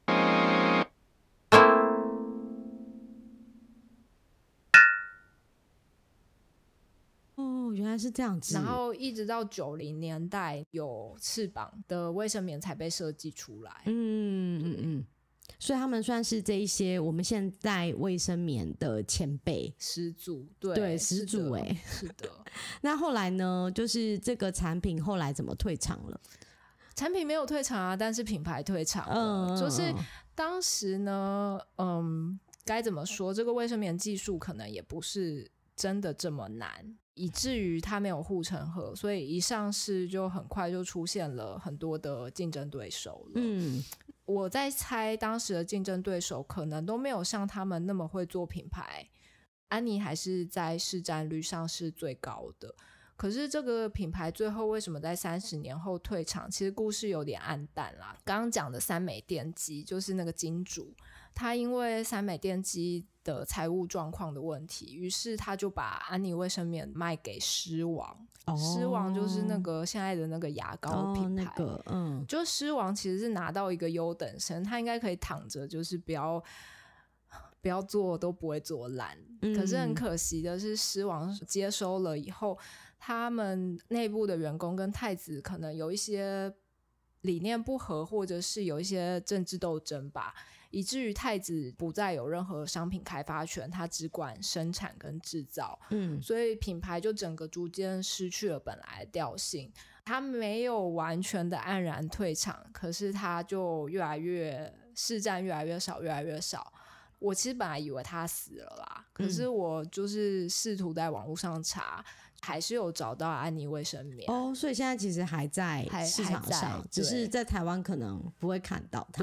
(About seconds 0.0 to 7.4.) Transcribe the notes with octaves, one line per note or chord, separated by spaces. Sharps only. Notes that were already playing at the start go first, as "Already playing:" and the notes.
F3 G#3 A#3 C4 C#4 D#4
A3 A#3 C4 E4
F6 F#6 A6 A#6 D#7 E7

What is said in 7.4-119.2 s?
对，原来是这样子。然后一直到九零年代有翅膀的卫生棉才被设计出来。嗯嗯嗯，所以他们算是这一些我们现在卫生棉的前辈始祖，对对始祖哎、欸，是的。那后来呢？就是这个产品后来怎么退场了？产品没有退场啊，但是品牌退场了。嗯、就是当时呢，嗯，该怎么说？这个卫生棉技术可能也不是真的这么难，以至于它没有护城河，所以一上市就很快就出现了很多的竞争对手了。嗯，我在猜，当时的竞争对手可能都没有像他们那么会做品牌。安妮还是在市占率上是最高的。可是这个品牌最后为什么在三十年后退场？其实故事有点暗淡啦。刚刚讲的三美电机就是那个金主，他因为三美电机的财务状况的问题，于是他就把安妮卫生棉卖给狮王。狮、哦、王就是那个现在的那个牙膏品牌。哦那个、嗯，就狮王其实是拿到一个优等生，他应该可以躺着，就是不要。不要做都不会做烂，嗯，可是很可惜的是，狮王接收了以后，他们内部的员工跟太子可能有一些理念不合，或者是有一些政治斗争吧，以至于太子不再有任何商品开发权，他只管生产跟制造，嗯，所以品牌就整个逐渐失去了本来的调性，他没有完全的黯然退场，可是他就越来越市占越来越少，越来越少。我其实本来以为他死了啦，可是我就是试图在网络上查，嗯，还是有找到安妮卫生棉哦，所以现在其实还在市场上，只是在台湾可能不会看到它。